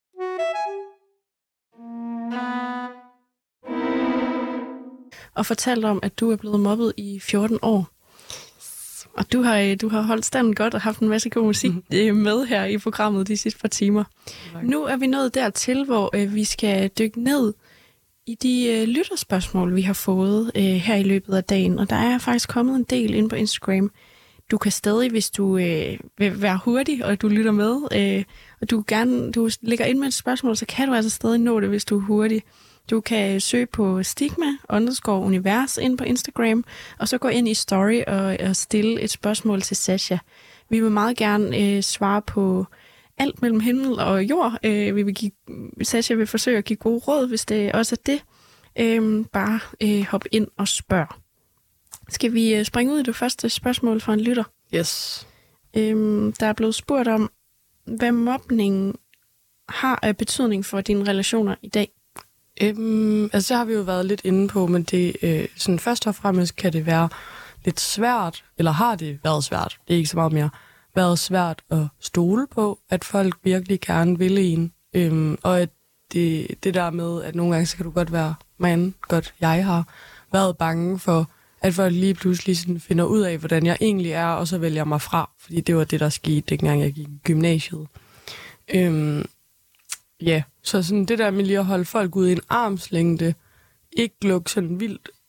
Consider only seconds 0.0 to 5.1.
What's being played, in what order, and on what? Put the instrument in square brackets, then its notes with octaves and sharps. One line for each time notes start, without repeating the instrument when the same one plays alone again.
[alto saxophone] F#4
E5
G#5
G4
[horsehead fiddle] A#3
[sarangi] B3
[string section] B3 C4 D#4 E4 A#4